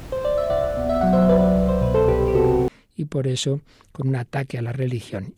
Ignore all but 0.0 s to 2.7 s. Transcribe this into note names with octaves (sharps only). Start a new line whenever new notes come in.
C5
D5
E5
C2 D5 F#5
B2
E5
F#3 F#5
C5 E5
C2 B4 D5
C2
C5
B2 B4
A4 C5
C2 G4 B4
G4
C3 F#4 A4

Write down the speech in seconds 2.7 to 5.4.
y por eso con un ataque a la religión.